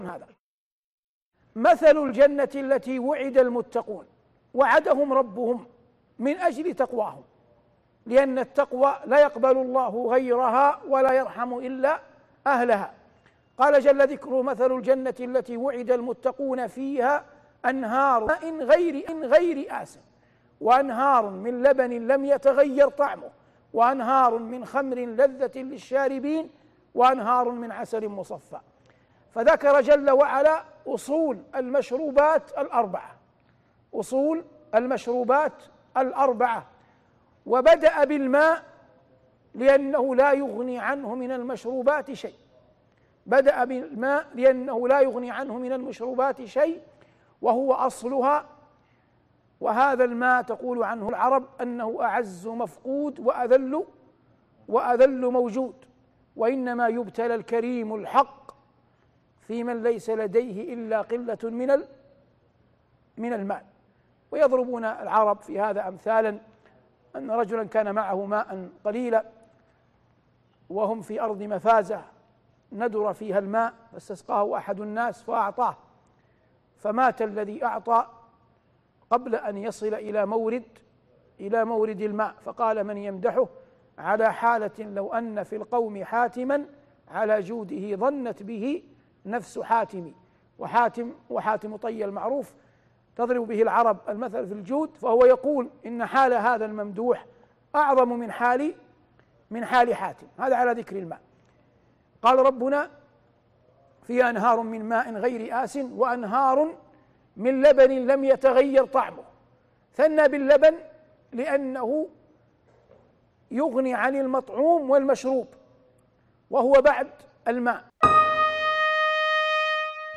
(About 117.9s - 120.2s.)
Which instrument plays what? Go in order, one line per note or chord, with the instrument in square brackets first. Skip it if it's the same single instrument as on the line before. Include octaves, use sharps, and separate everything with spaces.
[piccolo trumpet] D#5 [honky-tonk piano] D#6